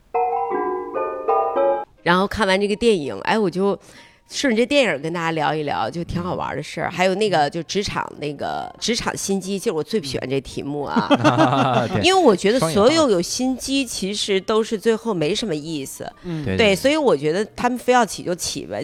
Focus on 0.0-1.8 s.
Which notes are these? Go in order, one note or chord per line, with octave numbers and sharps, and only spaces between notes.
A#4 F#5 A5 A#5
G5 B5
D4 D#4 F4 F#4 G#4
G4 A4 C5 D#5 A5
A4 A#4 D5 E5 G5 B5
D4 F4 C#5 G#5 A5 E6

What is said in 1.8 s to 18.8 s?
然后看完这个电影，哎，我就顺着这电影跟大家聊一聊，就挺好玩的事儿。还有那个就职场那个职场心机，其实我最不喜欢这题目啊，因为我觉得所有有心机其实都是最后没什么意思。嗯对对，所以我觉得他们非要起就起呗。